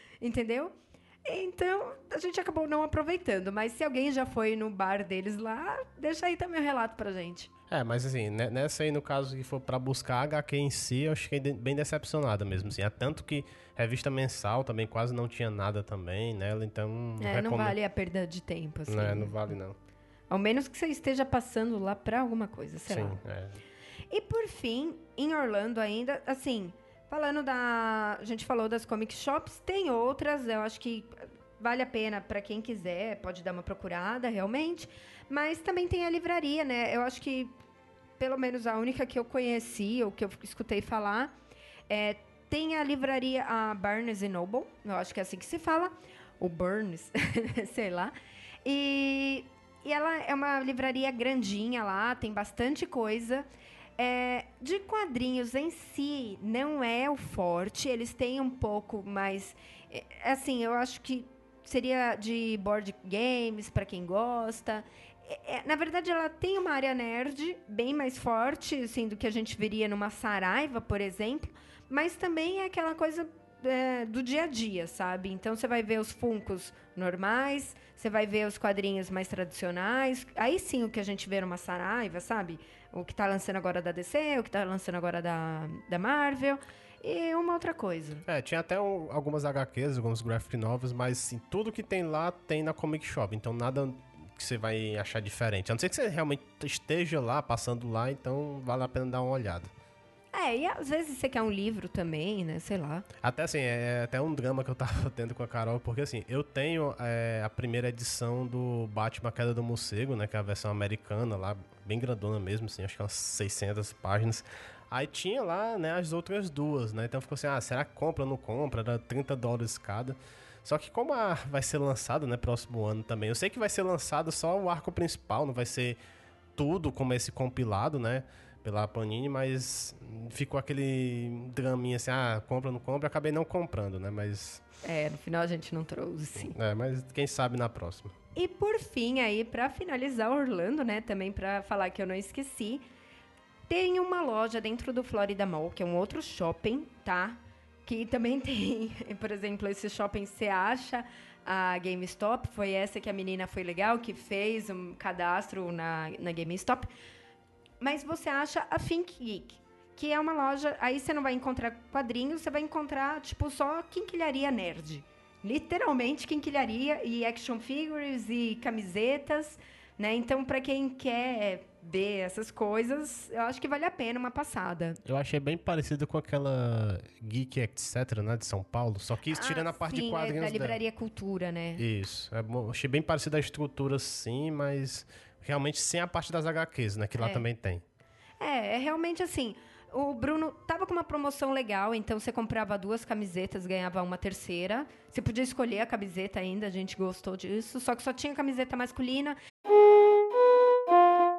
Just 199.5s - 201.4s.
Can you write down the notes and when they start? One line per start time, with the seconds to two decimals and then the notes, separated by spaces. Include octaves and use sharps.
199.68 G#4
200.33 B4
200.89 F4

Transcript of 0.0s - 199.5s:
entendeu? Então, a gente acabou não aproveitando. Mas se alguém já foi no bar deles lá, deixa aí também o relato pra gente. É, mas assim, ne- nessa aí, no caso que for pra buscar a HQ em si, eu fiquei de- bem decepcionada mesmo, assim. É tanto que revista mensal também quase não tinha nada também nela, então... É, não recomendo- vale a perda de tempo, assim. Não, não vale não. Ao menos que você esteja passando lá pra alguma coisa, sei lá. Sim, é. E por fim, em Orlando ainda, assim, falando da. A gente falou das comic shops, tem outras, eu acho que vale a pena pra quem quiser, pode dar uma procurada realmente. Mas também tem a livraria, né? Eu acho que, pelo menos a única que eu conheci, ou que eu escutei falar, é, tem a livraria, a Barnes Noble, eu acho que é assim que se fala, o Burns, sei lá. E, e ela é uma livraria grandinha lá, tem bastante coisa. É, de quadrinhos em si, não é o forte, eles têm um pouco mais. é, Assim, eu acho que seria de board games, para quem gosta. É, é, na verdade, ela tem uma área nerd bem mais forte, assim, do que a gente veria numa Saraiva, por exemplo. Mas também é aquela coisa é, do dia a dia, sabe? Então você vai ver os funcos normais, você vai ver os quadrinhos mais tradicionais. Aí sim o que a gente vê numa Saraiva, sabe? O que tá lançando agora da DC, o que tá lançando agora da, da Marvel. E uma outra coisa. É, tinha até um- algumas HQs, alguns graphic novels, mas assim, tudo que tem lá tem na Comic Shop, então nada que você vai achar diferente. A não ser que você realmente esteja lá, passando lá, então vale a pena dar uma olhada. É, e às vezes você quer um livro também, né? Sei lá. Até assim, é até um drama que eu tava tendo com a Carol, porque assim, eu tenho é, a primeira edição do Batman Queda do Morcego, né? Que é a versão americana lá, bem grandona mesmo, assim, acho que é umas 600 páginas. Aí tinha lá, né, as outras duas, né? Então ficou assim, ah, será que compra ou não compra? Era 30 dólares cada. Só que como a, vai ser lançado, né, próximo ano também, eu sei que vai ser lançado só o arco principal, não vai ser tudo como esse compilado, né? pela Panini, mas ficou aquele draminha assim, ah, compra, não compra, acabei não comprando, né? Mas. É, no final a gente não trouxe. É, mas quem sabe na próxima. E por fim, aí, para finalizar Orlando, né? Também para falar que eu não esqueci, tem uma loja dentro do Florida Mall, que é um outro shopping, tá? Que também tem, por exemplo, esse shopping você acha a GameStop, foi essa que a menina foi legal, que fez um cadastro na, na GameStop mas você acha a Think Geek, que é uma loja. Aí você não vai encontrar quadrinhos, você vai encontrar, tipo, só quinquilharia nerd. Literalmente quinquilharia e action figures e camisetas, né? Então, para quem quer ver essas coisas, eu acho que vale a pena uma passada. Eu achei bem parecido com aquela Geek Etc, né, de São Paulo, só que isso ah, tira na parte sim, de quadrinhos é da livraria Cultura, né? Isso. É bom, achei bem parecido a estrutura sim, mas realmente sem a parte das HQs, né? Que lá é. também tem. É, é realmente assim. O Bruno tava com uma promoção legal, então você comprava duas camisetas, ganhava uma terceira. Você podia escolher a camiseta ainda, a gente gostou disso. Só que só tinha camiseta masculina.